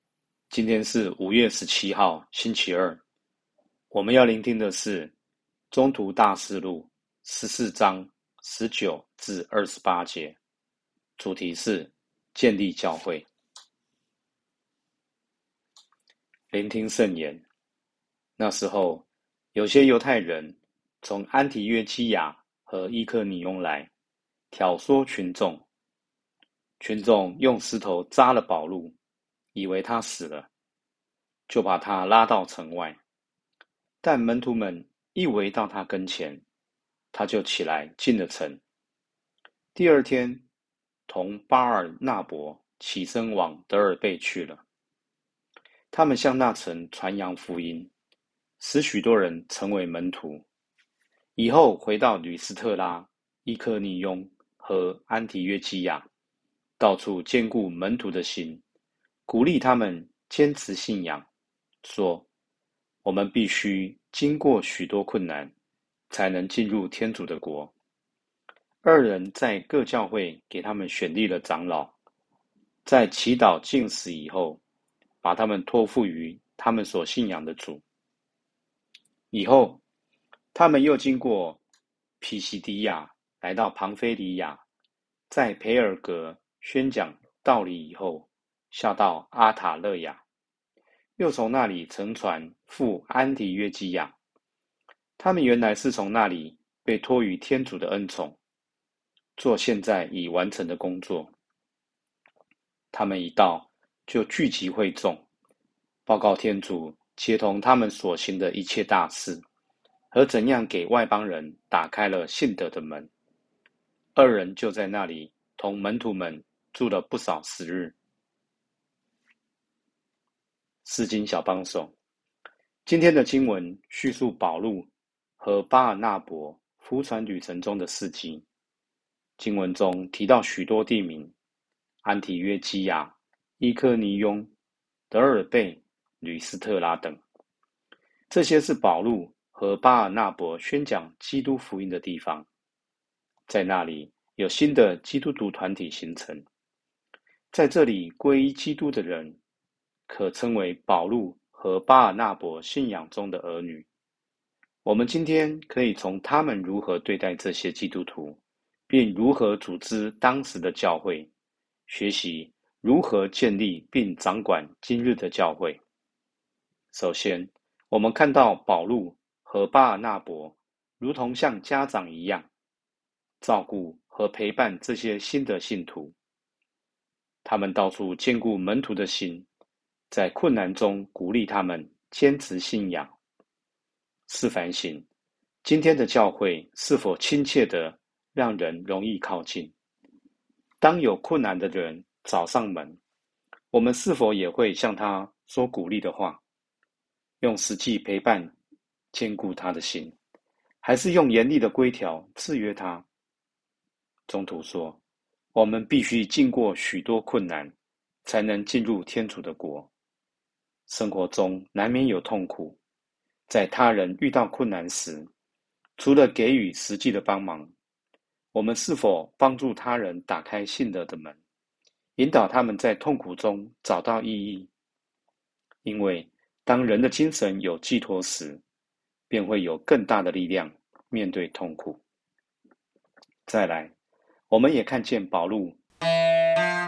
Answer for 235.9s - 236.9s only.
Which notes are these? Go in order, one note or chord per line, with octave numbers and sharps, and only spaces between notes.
E3
F3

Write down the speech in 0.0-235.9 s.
今天是五月十七号，星期二。我们要聆听的是《中途大事录》十四章十九至二十八节，主题是建立教会。聆听圣言。那时候，有些犹太人从安提约基亚和伊克尼翁来，挑唆群众。群众用石头扎了宝路，以为他死了，就把他拉到城外。但门徒们一围到他跟前，他就起来进了城。第二天，同巴尔纳伯起身往德尔贝去了。他们向那城传扬福音，使许多人成为门徒。以后回到吕斯特拉、伊科尼翁和安提约基亚。到处兼顾门徒的心，鼓励他们坚持信仰，说：“我们必须经过许多困难，才能进入天主的国。”二人在各教会给他们选立了长老，在祈祷敬死以后，把他们托付于他们所信仰的主。以后，他们又经过皮西迪亚，来到庞菲里亚，在培尔格。宣讲道理以后，下到阿塔勒亚，又从那里乘船赴安提约基亚。他们原来是从那里被托于天主的恩宠，做现在已完成的工作。他们一到，就聚集会众，报告天主协同他们所行的一切大事，和怎样给外邦人打开了信德的门。二人就在那里同门徒们。住了不少时日。诗经小帮手，今天的经文叙述保禄和巴尔纳伯浮船旅程中的事迹。经文中提到许多地名：安提约基亚、伊科尼翁、德尔贝、吕斯特拉等。这些是保禄和巴尔纳伯宣讲基督福音的地方。在那里有新的基督徒团体形成。在这里皈依基督的人，可称为保禄和巴尔纳伯信仰中的儿女。我们今天可以从他们如何对待这些基督徒，并如何组织当时的教会，学习如何建立并掌管今日的教会。首先，我们看到保禄和巴尔纳伯如同像家长一样，照顾和陪伴这些新的信徒。他们到处兼顾门徒的心，在困难中鼓励他们坚持信仰。是反省今天的教会是否亲切的，让人容易靠近。当有困难的人找上门，我们是否也会向他说鼓励的话，用实际陪伴兼顾他的心，还是用严厉的规条制约他？中途说。我们必须经过许多困难，才能进入天主的国。生活中难免有痛苦，在他人遇到困难时，除了给予实际的帮忙，我们是否帮助他人打开信德的门，引导他们在痛苦中找到意义？因为当人的精神有寄托时，便会有更大的力量面对痛苦。再来。我们也看见保禄